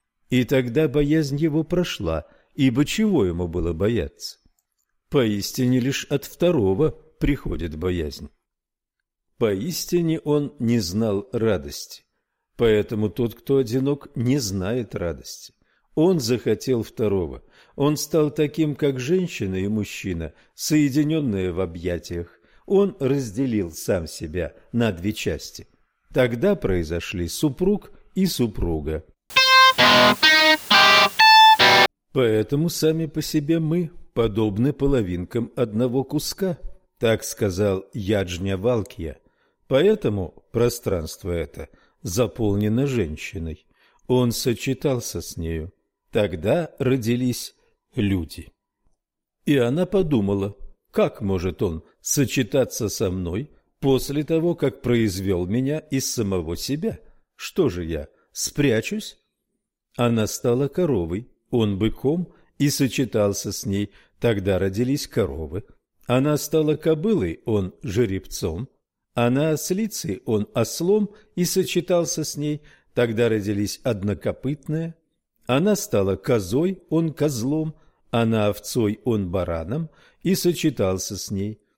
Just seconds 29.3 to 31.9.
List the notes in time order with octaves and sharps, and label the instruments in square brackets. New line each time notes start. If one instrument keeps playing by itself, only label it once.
[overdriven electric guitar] C5
B2 G#3
D#4
G#3 G4
A5
B2 G3